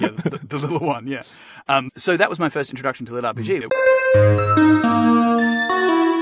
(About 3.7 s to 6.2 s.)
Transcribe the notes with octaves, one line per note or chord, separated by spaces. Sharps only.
C5
C5
G#2
E6
D#4
A#3
A6
F#4
E4